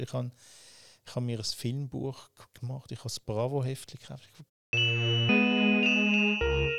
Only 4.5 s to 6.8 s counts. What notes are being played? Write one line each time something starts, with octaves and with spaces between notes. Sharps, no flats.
A#2 E7 F#7
G#3 B3 D#7
E7 F7
E7
C#2 A#4